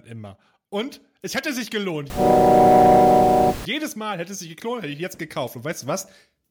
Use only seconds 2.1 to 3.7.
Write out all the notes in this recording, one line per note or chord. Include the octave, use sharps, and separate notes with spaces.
B2 D#3 F#3 G3 B3